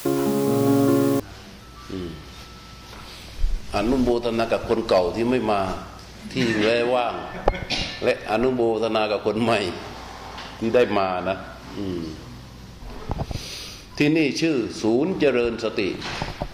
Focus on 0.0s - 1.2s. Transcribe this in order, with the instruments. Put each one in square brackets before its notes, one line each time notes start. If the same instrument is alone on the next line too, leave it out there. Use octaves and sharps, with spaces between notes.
[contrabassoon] C#3 [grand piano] F4
[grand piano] G#3
A#2
C#4
F4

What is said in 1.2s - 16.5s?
อืมอนุโมทนากับคนเก่าที่ไม่มาที่เหลือว่างและอนุโมทนากับคนใหม่ที่ได้มานะอืมที่นี่ชื่อศูนย์เจริญสติ